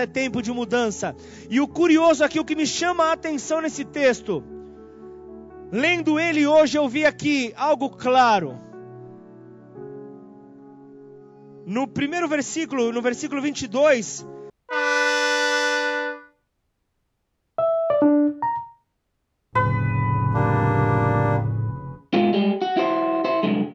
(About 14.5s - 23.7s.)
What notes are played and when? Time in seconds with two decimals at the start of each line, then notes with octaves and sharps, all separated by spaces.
14.72 D4 B4
17.58 E5
17.90 D5
18.02 D4
18.42 A#5
19.55 F1 A2 C#3 B4
20.34 G3 A#3 D4
22.14 G#2 B2 G#3 F4
22.33 G3 G#3
22.62 F#4
22.77 E4 F#4 C5
23.24 E4 C5
23.43 C2 F#2 D3 G#3